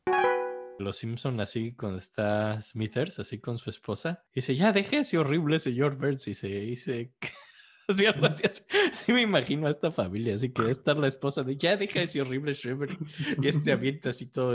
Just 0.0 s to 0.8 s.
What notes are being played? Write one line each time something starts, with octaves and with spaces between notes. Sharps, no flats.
F#4
G#5
G5
B4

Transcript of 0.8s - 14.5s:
los Simpson así cuando está Smithers así con su esposa y dice ya deje ese horrible señor Burns y se dice así algo así, así, así me imagino a esta familia así que debe estar la esposa de ya deja ese horrible Shriver y este avienta así todo